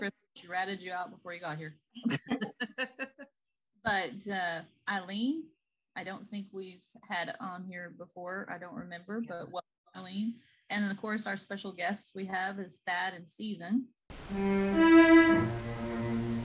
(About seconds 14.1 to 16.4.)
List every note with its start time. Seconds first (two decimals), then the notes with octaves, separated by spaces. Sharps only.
14.30 G3
14.77 E4
15.38 A#2